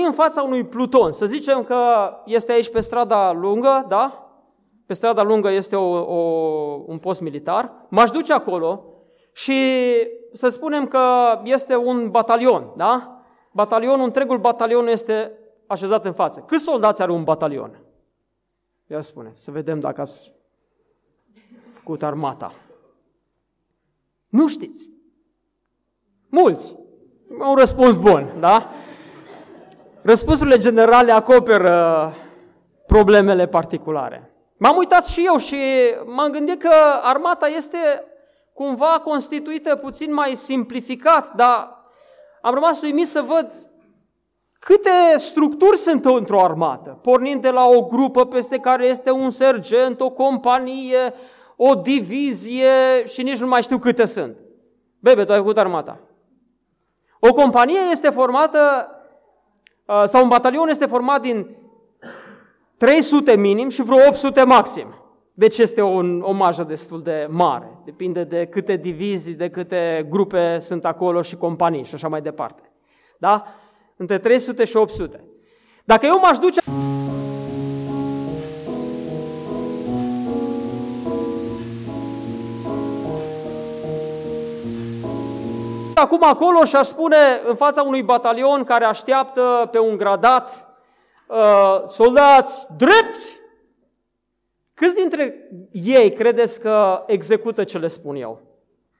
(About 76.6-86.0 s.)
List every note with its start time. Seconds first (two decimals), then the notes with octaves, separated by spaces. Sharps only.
76.67 C#3
77.07 G#3 C#4
77.47 C#3
77.87 G#3 C#4
78.27 D#3
78.66 G#3 B3 E4
79.07 D#3
79.46 G#3 B3 E4
79.86 B2
80.25 A#3 C#4 E4
80.65 B2
81.05 A#3 C#4 E4
81.45 A#2
81.84 G#3 C#4 E4
82.25 A#2
82.65 G#3 C#4 E4
83.05 D#3
83.43 A#3 D#4
83.83 D#3
84.24 A#3 D#4
84.63 A#2
85.03 G#3 C#4 E4
85.43 A#2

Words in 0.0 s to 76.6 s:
în fața unui pluton, să zicem că este aici pe strada lungă, da? Pe strada lungă este o, o, un post militar, m-aș duce acolo și să spunem că este un batalion, da? Batalionul, întregul batalion este așezat în față. Câți soldați are un batalion? Ia spuneți, să vedem dacă ați făcut armata. Nu știți. Mulți. Un răspuns bun, da? Răspunsurile generale acoperă problemele particulare. M-am uitat și eu și m-am gândit că armata este cumva constituită puțin mai simplificat, dar am rămas uimit să văd câte structuri sunt într-o armată, pornind de la o grupă peste care este un sergent, o companie, o divizie și nici nu mai știu câte sunt. Bebe, tu ai făcut armata. O companie este formată, uh, sau un batalion este format din 300 minim și vreo 800 maxim. Deci este o, o marjă destul de mare. Depinde de câte divizii, de câte grupe sunt acolo și companii și așa mai departe. Da? Între 300 și 800. Dacă eu m-aș duce